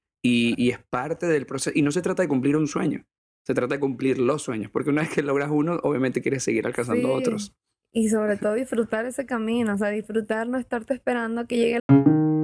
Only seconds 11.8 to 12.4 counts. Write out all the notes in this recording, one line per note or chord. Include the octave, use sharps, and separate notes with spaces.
C#3
D#3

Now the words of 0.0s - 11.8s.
Y, es parte del proceso. Y no se trata de cumplir un sueño, se trata de cumplir los sueños, porque una vez que logras uno, obviamente quieres seguir alcanzando otros. Y sobre todo disfrutar ese camino, o sea, disfrutar, no estarte esperando a que llegue